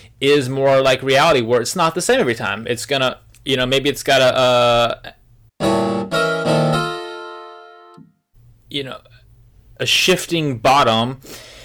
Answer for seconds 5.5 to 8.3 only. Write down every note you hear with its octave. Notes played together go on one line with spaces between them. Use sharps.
D2 G2 A#2 E4 C#5 A5
E3 C#4 A#4 D#5 E5
A#2 D#3 F3 D#4 E4 A4
F4 A4 D#5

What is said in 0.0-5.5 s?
is more like reality where it's not the same every time. It's gonna you know maybe it's got a,